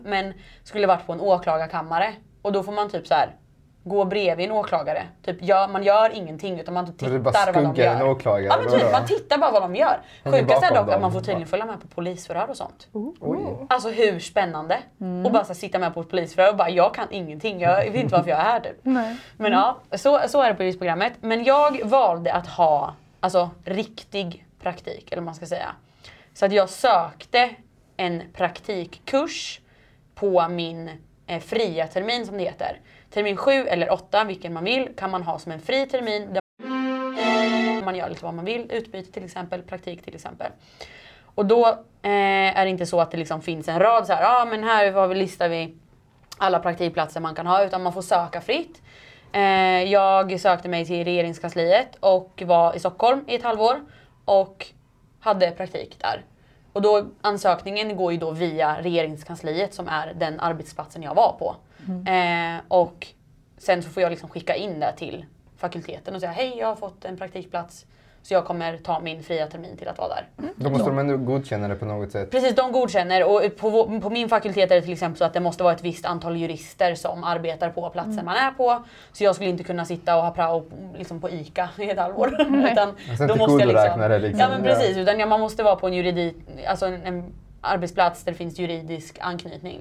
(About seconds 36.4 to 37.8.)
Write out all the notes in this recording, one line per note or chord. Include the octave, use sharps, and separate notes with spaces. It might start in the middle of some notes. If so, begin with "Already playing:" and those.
C4
A#3 F#4 A4 E5 F5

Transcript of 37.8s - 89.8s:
man gör lite vad man vill. Utbyte till exempel, praktik till exempel. Och då eh, är det inte så att det liksom finns en rad så här, ja ah, men här var vi, listar vi alla praktikplatser man kan ha utan man får söka fritt. Eh, jag sökte mig till regeringskansliet och var i Stockholm i ett halvår och hade praktik där. Och då ansökningen går ju då via regeringskansliet som är den arbetsplatsen jag var på. Eh, och sen så får jag liksom skicka in det till fakulteten och säga hej jag har fått en praktikplats så jag kommer ta min fria termin till att vara där. Då måste de ändå godkänna det på något sätt. Precis, de godkänner och på, på min fakultet är det till exempel så att det måste vara ett visst antal jurister som arbetar på platsen man är på. Så jag skulle inte kunna sitta och ha prao liksom på ICA i ett halvår. utan Och sen tillgodoräkna det liksom. Ja men precis, utan ja, man måste vara på en, juridik, alltså en, en arbetsplats där det finns juridisk anknytning.